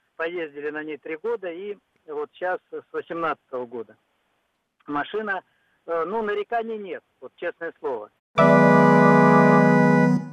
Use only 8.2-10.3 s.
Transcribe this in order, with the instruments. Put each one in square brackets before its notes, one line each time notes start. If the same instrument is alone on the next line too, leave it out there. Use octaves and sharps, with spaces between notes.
[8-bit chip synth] D#3 F#3 B3 [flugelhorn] G#3 [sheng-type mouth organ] B4 [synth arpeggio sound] D5 E5 D6